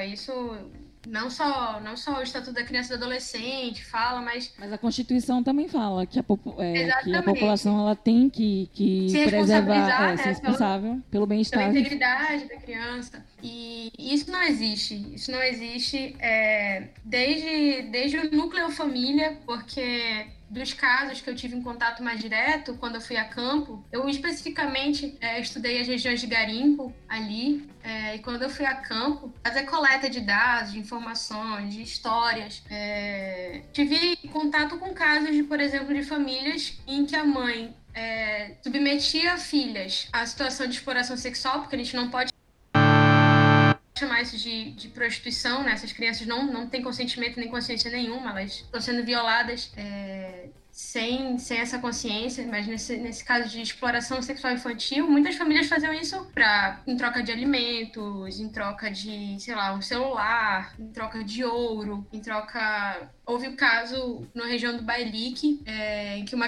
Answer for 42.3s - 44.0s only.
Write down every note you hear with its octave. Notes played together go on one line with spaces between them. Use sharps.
A2 D3 G5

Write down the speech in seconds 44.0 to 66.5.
chamar isso de, de prostituição, né? Essas crianças não, não têm consentimento nem consciência nenhuma, elas estão sendo violadas é, sem, sem essa consciência, mas nesse, nesse caso de exploração sexual infantil, muitas famílias faziam isso pra, em troca de alimentos, em troca de, sei lá, um celular, em troca de ouro, em troca Houve o caso na região do Bailique, é, em que uma